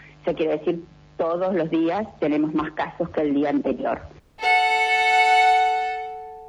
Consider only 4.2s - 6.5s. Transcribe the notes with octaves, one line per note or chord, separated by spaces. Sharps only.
A4 F#5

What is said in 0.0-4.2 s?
se quiere decir, todos los días tenemos más casos que el día anterior.